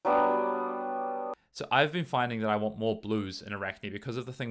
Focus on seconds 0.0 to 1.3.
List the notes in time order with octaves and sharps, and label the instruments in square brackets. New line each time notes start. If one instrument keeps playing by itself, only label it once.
[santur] F#3 G3 B3 D4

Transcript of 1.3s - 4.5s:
So I've been finding that I want more blues in Arakni because of the thing